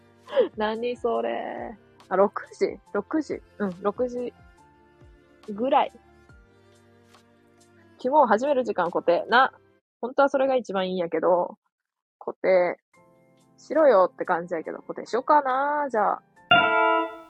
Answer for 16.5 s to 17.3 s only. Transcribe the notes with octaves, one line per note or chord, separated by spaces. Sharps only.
E4 A4 F5